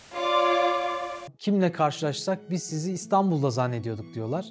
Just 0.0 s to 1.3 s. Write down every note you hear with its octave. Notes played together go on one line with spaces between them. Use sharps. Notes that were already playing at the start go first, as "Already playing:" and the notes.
F4 C#5 D5 D6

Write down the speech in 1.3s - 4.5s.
Kimle karşılaşsak biz sizi İstanbul'da zannediyorduk diyorlar.